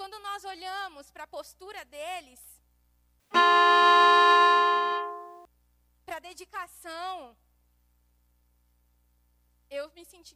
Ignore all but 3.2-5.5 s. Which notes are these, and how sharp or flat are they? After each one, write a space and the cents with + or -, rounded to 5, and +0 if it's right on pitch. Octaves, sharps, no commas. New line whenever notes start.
F4 +0 G#4 +0